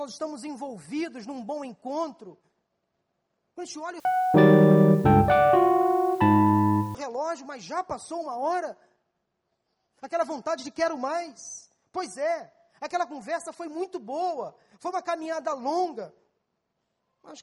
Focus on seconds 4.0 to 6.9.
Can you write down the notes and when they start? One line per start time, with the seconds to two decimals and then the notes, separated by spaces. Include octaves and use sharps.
4.05 F#5
4.34 D#3 F#3 G3 D6 A6
5.04 C#2 G2 A4 G5
5.28 D5 F#5 D6
5.53 F4 F#4
6.21 G#2 A5 B5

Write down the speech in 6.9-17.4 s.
o relógio, mas já passou uma hora. Aquela vontade de quero mais. Pois é, aquela conversa foi muito boa. Foi uma caminhada longa. Mas